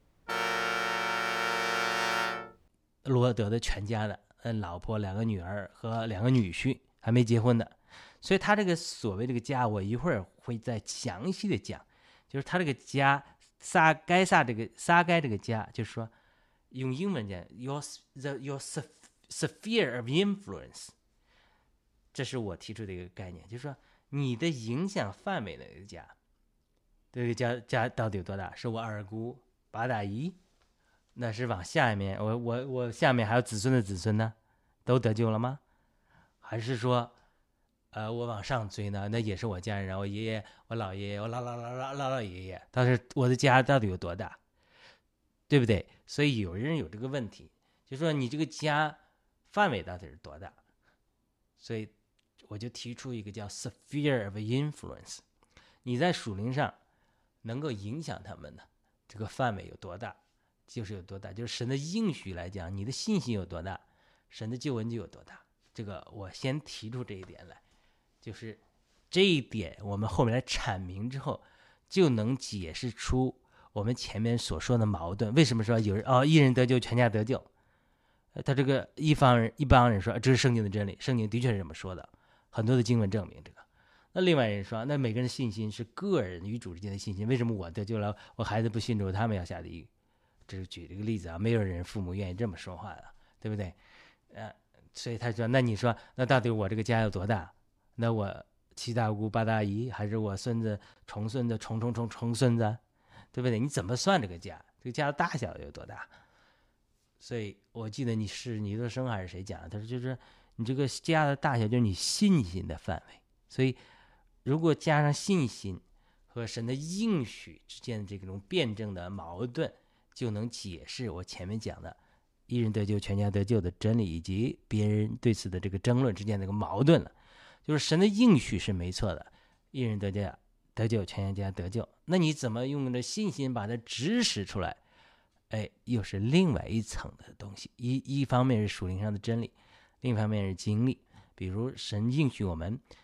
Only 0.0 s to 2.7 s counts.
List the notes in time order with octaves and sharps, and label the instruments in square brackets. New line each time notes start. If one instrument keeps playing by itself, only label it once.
[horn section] A#2 F#3 A4 A#4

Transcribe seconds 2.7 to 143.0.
罗德的全家的，呃老婆、两个女儿和两个女婿还没结婚的，所以他这个所谓这个家，我一会儿会再详细的讲，就是他这个家撒该撒这个撒该这个家，就是说 用英文讲，your the your sphere of influence，这是我提出的一个概念，就是说你的影响范围的家，这个家家到底有多大？是我二姑八大姨，那是往下面，我我我下面还有子孙的子孙呢，都得救了吗？还是说，呃，我往上追呢？那也是我家人，我爷爷、我姥爷爷、我姥姥姥姥姥姥爷爷，但是我的家到底有多大？对不对？所以有人有这个问题，就说你这个家。范围到底是多大？所以 我就提出一个叫 sphere of influence。你在属灵上能够影响他们的这个范围有多大，就是有多大。就是神的应许来讲，你的信心有多大，神的救恩就有多大。这个我先提出这一点来，就是这一点我们后面来阐明之后，就能解释出我们前面所说的矛盾。为什么说有人哦，一人得救，全家得救？他这个一方人一帮人说这是圣经的真理，圣经的确是这么说的，很多的经文证明这个。那另外人说，那每个人的信心是个人与主之间的信心，为什么我得救了，我孩子不信主，他们要下地狱？这是举这个例子啊，没有人父母愿意这么说话的，对不对？呃，所以他说，那你说，那到底我这个家有多大？那我七大姑八大姨，还是我孙子重孙子重重重重孙子，对不对？你怎么算这个家？这个家的大小有多大？所以我记得你是尼德生还是谁讲的？他说就是你这个家的大小就是你信心的范围。所以如果加上信心和神的应许之间的这种辩证的矛盾，就能解释我前面讲的“一人得救，全家得救”的真理，以及别人对此的这个争论之间的一个矛盾了。就是神的应许是没错的，“一人得救，得救，全家得救”。那你怎么用着信心把它指使出来？哎，又是另外一层的东西。一一方面是属灵上的真理，另一方面是经历。比如神应许我们，